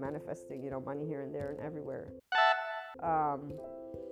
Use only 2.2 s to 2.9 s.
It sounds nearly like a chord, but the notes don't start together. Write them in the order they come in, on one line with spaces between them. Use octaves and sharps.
F#5 A5 E5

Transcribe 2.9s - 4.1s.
Um,